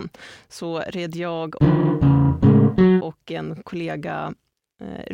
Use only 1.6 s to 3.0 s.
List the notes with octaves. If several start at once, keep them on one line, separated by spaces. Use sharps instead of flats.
D3 D#3 F3
E2 C#3
A2 C#3 G#3
F#3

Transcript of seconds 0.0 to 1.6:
eh, så red jag